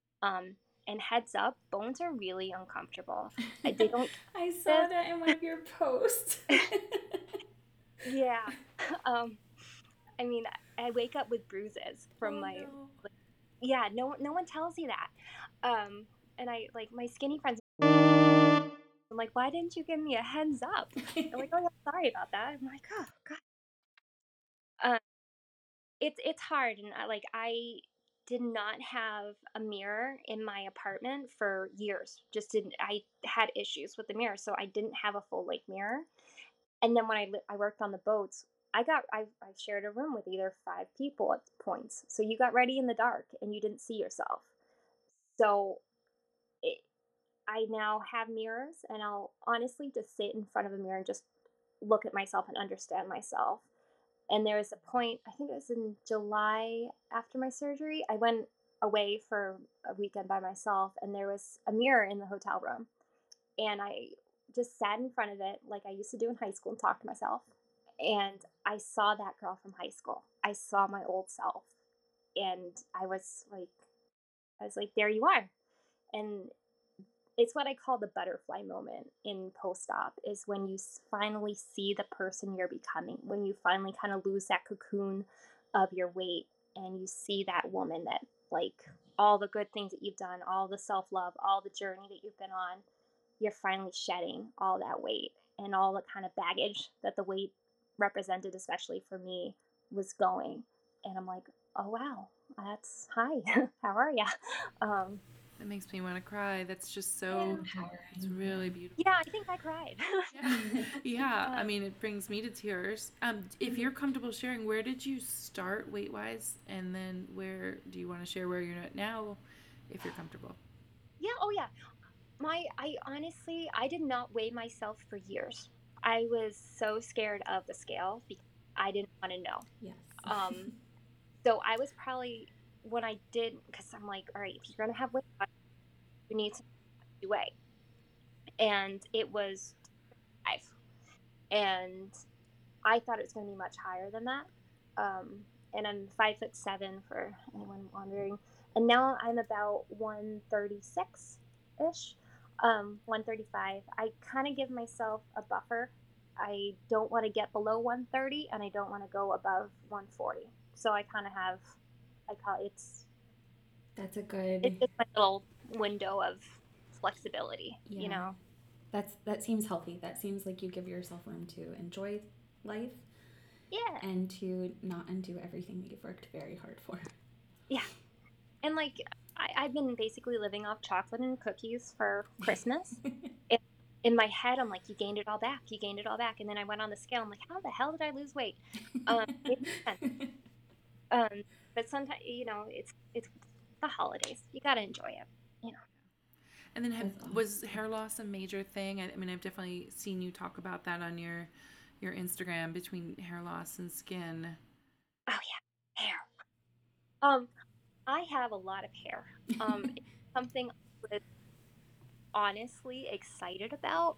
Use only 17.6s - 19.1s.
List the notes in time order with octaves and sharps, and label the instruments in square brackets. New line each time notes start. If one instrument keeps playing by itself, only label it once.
[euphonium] D#3 [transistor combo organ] D4